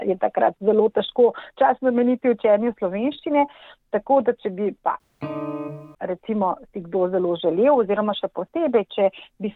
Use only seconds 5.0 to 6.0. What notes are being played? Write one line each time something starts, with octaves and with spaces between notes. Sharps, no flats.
D3 D#4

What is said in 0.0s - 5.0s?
je takrat zelo težko čas nameniti učenju slovenščine. Tako da, če bi pa